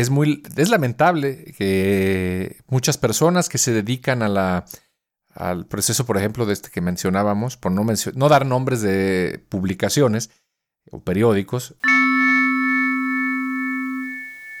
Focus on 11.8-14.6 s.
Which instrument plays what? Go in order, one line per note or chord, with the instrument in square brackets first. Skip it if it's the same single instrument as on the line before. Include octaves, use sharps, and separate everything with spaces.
[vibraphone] C4 C#6 E6 [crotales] A6 C#7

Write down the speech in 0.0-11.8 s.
es muy es lamentable que muchas personas que se dedican a la al proceso, por ejemplo, de este que mencionábamos, por no, no dar nombres de publicaciones, o periódicos